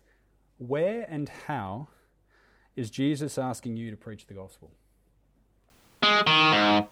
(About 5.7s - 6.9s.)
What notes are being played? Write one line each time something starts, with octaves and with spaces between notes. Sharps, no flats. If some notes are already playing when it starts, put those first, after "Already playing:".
G#3
D#3
G#2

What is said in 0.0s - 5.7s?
where and how is Jesus asking you to preach the gospel?